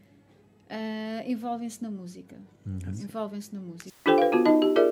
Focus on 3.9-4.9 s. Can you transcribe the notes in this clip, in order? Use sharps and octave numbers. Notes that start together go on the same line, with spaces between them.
D4 F4 G4 A4 C5 G5
B4 F5
B3 F4 F#4
D#4 D#5 A5
G4
F4 G#4 A#4 D5 E5